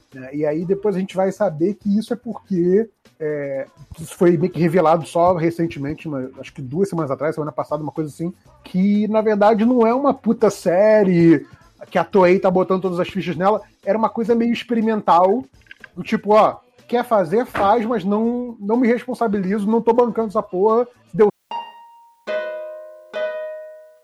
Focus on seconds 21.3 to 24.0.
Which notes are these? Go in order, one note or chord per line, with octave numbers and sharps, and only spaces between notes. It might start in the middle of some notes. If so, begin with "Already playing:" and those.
A#5
F4 B4 C5 D#5
B4 D#5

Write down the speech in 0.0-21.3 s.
Né? E aí depois a gente vai saber que isso é porque é, isso foi meio que revelado só recentemente, uma- acho que duas semanas atrás, semana passada, uma coisa assim, que na verdade não é uma puta série que a Toei tá botando todas as fichas nela, era uma coisa meio experimental, do tipo, ó, quer fazer, faz, mas não, não me responsabilizo, não tô bancando essa porra, se deu